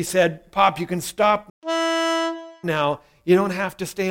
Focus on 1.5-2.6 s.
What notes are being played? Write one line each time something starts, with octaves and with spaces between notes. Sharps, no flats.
E4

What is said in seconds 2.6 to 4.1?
now. You don't have to stay